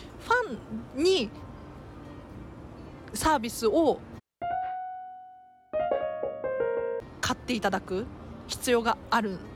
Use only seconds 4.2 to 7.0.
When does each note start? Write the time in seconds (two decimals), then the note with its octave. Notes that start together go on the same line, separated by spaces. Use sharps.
4.42 F5
4.50 F#5
5.73 D#5
5.79 F5
5.91 C#5
6.01 D#5
6.23 C#5
6.44 C5
6.60 A#4
6.77 C5